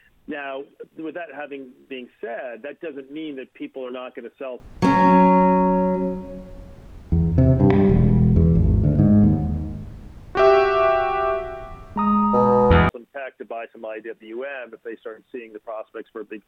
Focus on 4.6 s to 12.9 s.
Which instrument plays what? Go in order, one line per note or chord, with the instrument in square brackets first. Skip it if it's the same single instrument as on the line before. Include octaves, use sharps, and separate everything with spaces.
[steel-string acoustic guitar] F#3 C#4
[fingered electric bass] E2
C3
G2
G3
E1
E2
G#1
D2
G#2
D#2
[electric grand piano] F#4 G4 E5
[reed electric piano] G#3 A#5 D#6
[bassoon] B2
[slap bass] E2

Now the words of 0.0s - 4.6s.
Now, with that having being said, that doesn't mean that people are not going to sell